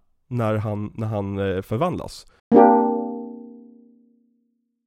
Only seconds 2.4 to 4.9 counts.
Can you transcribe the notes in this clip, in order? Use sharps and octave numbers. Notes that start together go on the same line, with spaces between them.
A#3 C4 D4 G4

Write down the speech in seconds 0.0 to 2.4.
när han, när han eh, förvandlas.